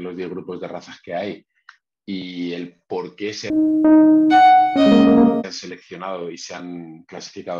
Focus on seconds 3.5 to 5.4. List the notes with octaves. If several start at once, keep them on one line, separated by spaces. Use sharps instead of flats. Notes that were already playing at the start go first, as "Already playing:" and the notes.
Already playing: D#4
D#4
F#5
C#4 D#5
G#3
A#3
A#3
A#3
G#3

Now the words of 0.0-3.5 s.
los 10 grupos de razas que hay y el por qué se